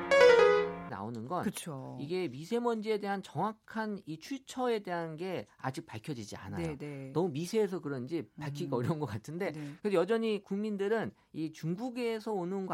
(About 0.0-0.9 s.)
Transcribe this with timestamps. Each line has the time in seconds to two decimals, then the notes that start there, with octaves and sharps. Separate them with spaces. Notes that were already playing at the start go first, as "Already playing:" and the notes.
Already playing: F#2 F3
0.11 C#5
0.21 B4
0.29 A#4
0.39 G#4 B4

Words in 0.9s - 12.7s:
나오는 건 그렇죠. 이게 미세먼지에 대한 정확한 이 출처에 대한 게 아직 밝혀지지 않아요. 네, 네. 너무 미세해서 그런지 밝히기가 음. 어려운 것 같은데 네. 그래도 여전히 국민들은 이 중국에서 오는 거